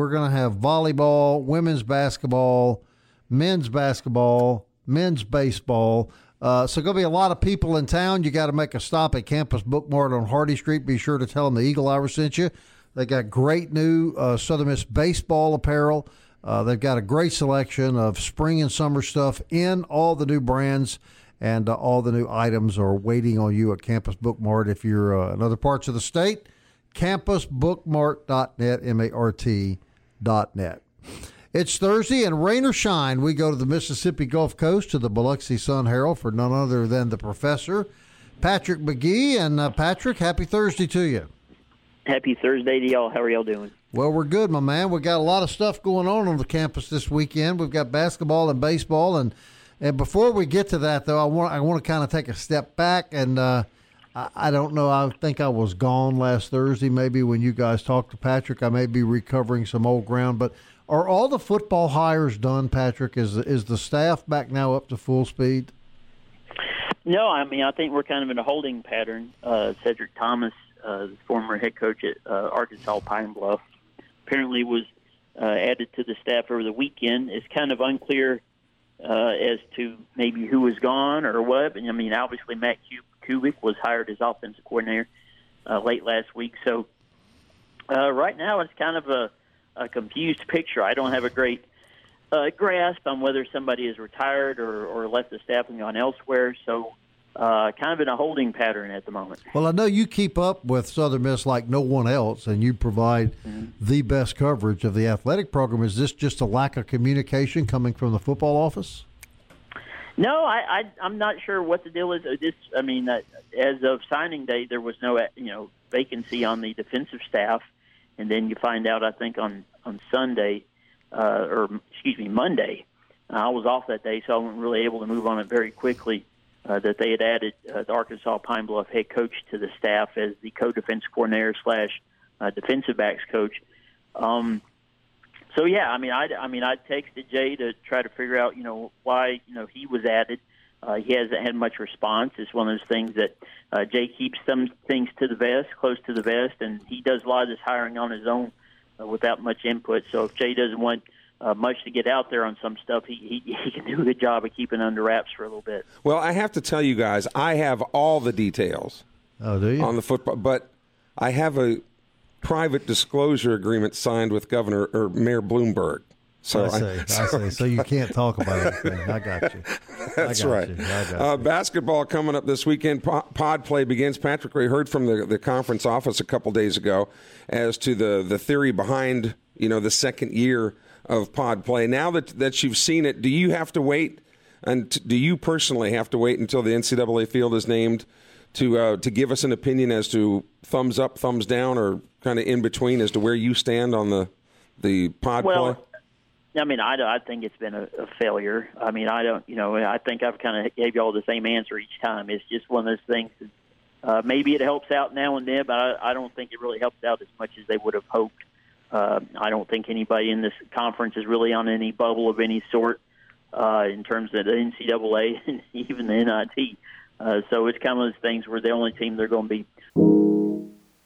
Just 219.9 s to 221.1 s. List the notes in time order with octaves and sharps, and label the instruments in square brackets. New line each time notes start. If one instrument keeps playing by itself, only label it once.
[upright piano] F3 G#3 D#4 A#4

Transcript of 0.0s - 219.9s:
We're going to have volleyball, women's basketball, men's basketball, men's baseball. Uh, so, going to be a lot of people in town. You got to make a stop at Campus Bookmart on Hardy Street. Be sure to tell them the Eagle Hour sent you. They got great new uh, Southern Miss baseball apparel. Uh, they've got a great selection of spring and summer stuff in all the new brands, and uh, all the new items are waiting on you at Campus Bookmart. If you're uh, in other parts of the state, campusbookmart.net, M A R T dot net. It's Thursday, and rain or shine, we go to the Mississippi Gulf Coast to the Biloxi Sun Herald for none other than the professor, Patrick McGee. And uh, Patrick, happy Thursday to you. Happy Thursday to y'all. How are y'all doing? Well, we're good, my man. We got a lot of stuff going on on the campus this weekend. We've got basketball and baseball, and and before we get to that, though, I want I want to kind of take a step back and. Uh, I, I don't know. I think I was gone last Thursday, maybe when you guys talked to Patrick. I may be recovering some old ground, but are all the football hires done, Patrick? Is is the staff back now up to full speed? No, I mean I think we're kind of in a holding pattern. Uh, Cedric Thomas, uh, the former head coach at uh, Arkansas Pine Bluff, apparently was uh, added to the staff over the weekend. It's kind of unclear uh, as to maybe who was gone or what. And I mean, obviously Matt Kubik was hired as offensive coordinator uh, late last week. So uh, right now it's kind of a a confused picture. I don't have a great uh, grasp on whether somebody is retired or, or left the staff and gone elsewhere. So, uh, kind of in a holding pattern at the moment. Well, I know you keep up with Southern Miss like no one else, and you provide mm-hmm. the best coverage of the athletic program. Is this just a lack of communication coming from the football office? No, I, I I'm not sure what the deal is. This, I mean, uh, as of signing day, there was no you know vacancy on the defensive staff and then you find out I think on on Sunday uh, or excuse me Monday. I was off that day, so I wasn't really able to move on it very quickly. Uh, that they had added uh, the Arkansas Pine Bluff head coach to the staff as the co-defense coordinator slash uh, defensive backs coach. Um, so yeah, I mean, I, I mean, I texted Jay to try to figure out, you know, why you know he was added. Uh, he hasn't had much response. It's one of those things that uh, Jay keeps some things to the vest, close to the vest, and he does a lot of this hiring on his own uh, without much input. So if Jay doesn't want uh, much to get out there on some stuff, he, he he can do a good job of keeping under wraps for a little bit. Well, I have to tell you guys, I have all the details. Oh, do you on the football? But I have a private disclosure agreement signed with Governor or Mayor Bloomberg. So I see. I, I see. So you can't talk about anything. I got you. That's got right. You. Uh, basketball coming up this weekend. Pod play begins. Patrick, we heard from the, the conference office a couple days ago as to the, the theory behind you know, the second year of pod play. Now that that you've seen it, do you have to wait? And do you personally have to wait until the NCAA field is named to uh, to give us an opinion as to thumbs up, thumbs down, or kind of in between as to where you stand on the the pod well, play? I mean, I, I think it's been a, a failure. I mean, I don't, you know, I think I've kind of gave you all the same answer each time. It's just one of those things. That, uh, maybe it helps out now and then, but I, I don't think it really helps out as much as they would have hoped. Uh, I don't think anybody in this conference is really on any bubble of any sort uh, in terms of the NCAA and even the NIT. Uh, so it's kind of those things where the only team they're going to be